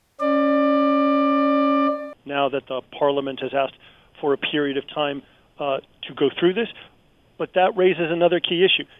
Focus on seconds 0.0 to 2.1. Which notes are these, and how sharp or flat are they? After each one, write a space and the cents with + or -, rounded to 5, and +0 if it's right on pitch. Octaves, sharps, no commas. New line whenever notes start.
C#4 +0 D5 +20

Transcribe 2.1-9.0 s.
Now that the Parliament has asked for a period of time uh, to go through this, but that raises another key issue.